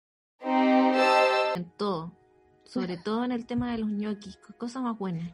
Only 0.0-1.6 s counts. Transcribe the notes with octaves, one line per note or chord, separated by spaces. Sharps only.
C4 D#4 G4
G4 C5 D#5 A5 E6